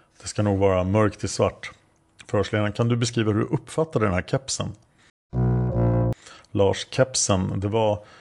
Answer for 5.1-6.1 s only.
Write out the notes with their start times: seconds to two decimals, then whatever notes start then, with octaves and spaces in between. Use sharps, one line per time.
5.35 B1
5.75 A#1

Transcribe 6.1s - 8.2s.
Lars, kepsen, det var